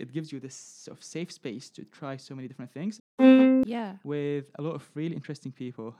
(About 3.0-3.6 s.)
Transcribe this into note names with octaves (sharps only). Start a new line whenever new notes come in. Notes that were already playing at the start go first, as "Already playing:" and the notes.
C4